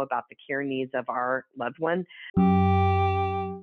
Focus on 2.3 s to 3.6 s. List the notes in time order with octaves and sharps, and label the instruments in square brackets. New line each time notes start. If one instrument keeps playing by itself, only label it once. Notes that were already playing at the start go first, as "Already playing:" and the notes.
[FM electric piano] F#2 [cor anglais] G4